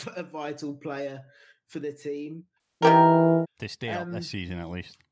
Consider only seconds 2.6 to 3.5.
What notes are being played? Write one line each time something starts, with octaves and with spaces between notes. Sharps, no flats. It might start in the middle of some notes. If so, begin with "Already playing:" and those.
D#3 E3 G4 A#4